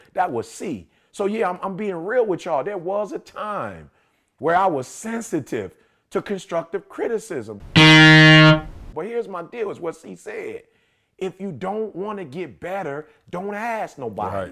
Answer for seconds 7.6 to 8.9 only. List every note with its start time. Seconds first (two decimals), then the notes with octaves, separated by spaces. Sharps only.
7.77 D#3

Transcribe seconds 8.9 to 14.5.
But here's my deal, is what C said. If you don't want to get better, don't ask nobody.